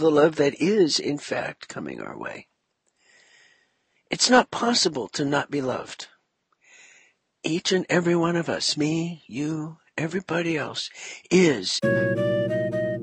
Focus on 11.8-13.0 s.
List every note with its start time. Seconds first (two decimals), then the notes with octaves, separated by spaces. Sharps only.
11.83 C2 A#2 F#3 C#5
12.16 D5
12.49 D#5
12.72 D#5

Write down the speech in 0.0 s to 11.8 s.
the love that is in fact coming our way. It's not possible to not be loved. Each and every one of us, me, you, everybody else, is